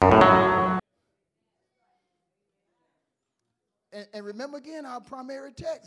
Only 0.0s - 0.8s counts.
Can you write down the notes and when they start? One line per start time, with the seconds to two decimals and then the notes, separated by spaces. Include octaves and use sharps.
0.02 F#2
0.11 A2
0.21 F#3